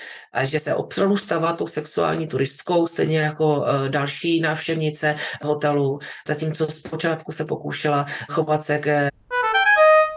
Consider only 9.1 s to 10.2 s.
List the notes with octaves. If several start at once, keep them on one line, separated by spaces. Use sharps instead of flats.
B4
A4
G5
G#5
D#5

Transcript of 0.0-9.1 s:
a že se opravdu stává tou sexuální turistkou, stejně jako e, další návštěvnice hotelu, zatímco zpočátku se pokoušela chovat se k